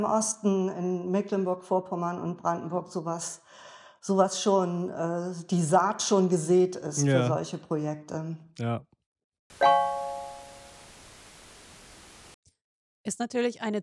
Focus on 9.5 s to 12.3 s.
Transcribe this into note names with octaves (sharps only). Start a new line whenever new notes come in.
C#5 F5 G#5 C#6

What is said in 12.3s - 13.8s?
Ist natürlich eine